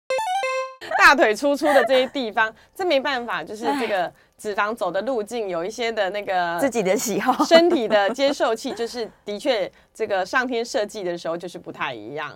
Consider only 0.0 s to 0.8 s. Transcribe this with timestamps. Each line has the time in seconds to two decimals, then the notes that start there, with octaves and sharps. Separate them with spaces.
0.10 C5
0.18 A5
0.27 F#5
0.35 G5
0.43 C5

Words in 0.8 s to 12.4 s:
大腿粗粗的这些地方，这没办法，就是这个。脂肪走的路径有一些的那个自己的喜好， 身体的接受器就是的确这个上天设计的时候就是不太一样。